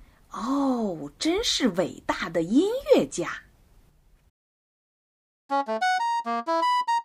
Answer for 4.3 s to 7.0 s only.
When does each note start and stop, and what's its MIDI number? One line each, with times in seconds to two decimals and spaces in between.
5.50 5.61 61
5.67 5.77 57
5.82 5.98 78
6.00 6.19 82
6.26 6.39 58
6.47 6.60 64
6.62 6.80 83
6.88 6.98 82